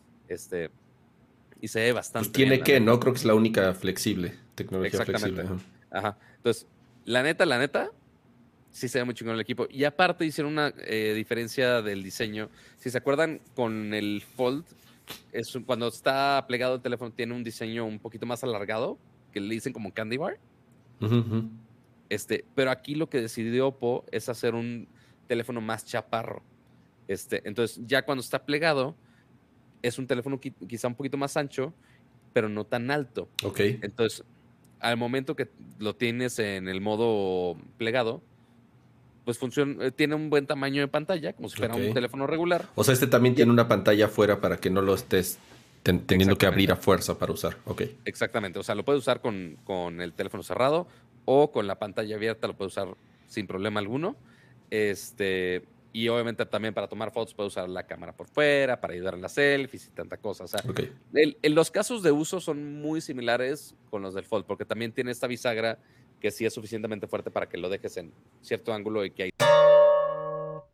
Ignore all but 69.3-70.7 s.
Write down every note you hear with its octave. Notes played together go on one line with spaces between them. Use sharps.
D#3 C#5 D5 A#5